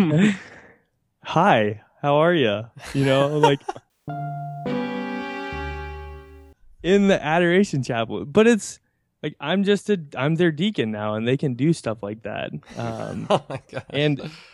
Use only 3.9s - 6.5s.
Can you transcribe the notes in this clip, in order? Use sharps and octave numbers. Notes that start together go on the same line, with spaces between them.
D3 F5
G3 B3 C#4 G4 B4
D2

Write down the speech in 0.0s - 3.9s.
hi, how are you? You know, like